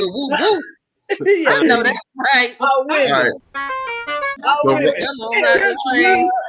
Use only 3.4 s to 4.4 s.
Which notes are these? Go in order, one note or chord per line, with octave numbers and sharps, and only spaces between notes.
C#4
C5
A#4
D4
C#5